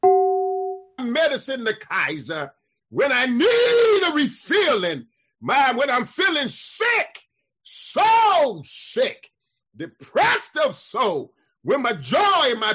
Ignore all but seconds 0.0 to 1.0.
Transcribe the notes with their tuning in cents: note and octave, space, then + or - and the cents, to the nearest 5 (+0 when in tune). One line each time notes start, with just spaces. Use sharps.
G4 -30 F#5 -20